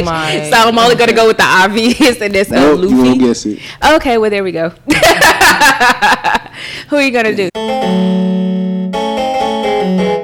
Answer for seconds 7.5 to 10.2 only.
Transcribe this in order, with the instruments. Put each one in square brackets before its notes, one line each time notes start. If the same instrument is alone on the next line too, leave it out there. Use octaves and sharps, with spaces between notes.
[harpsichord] A3
C4
F#3 A3
A3 C#4
C4 D#4
C4
A3 C#4
G#3 C4
F#3
E3 G#3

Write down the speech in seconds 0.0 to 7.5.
mic. So I'm only gonna go with the obvious, and that's uh, Nope, you won't guess it. Okay, well there we go. who are you gonna do?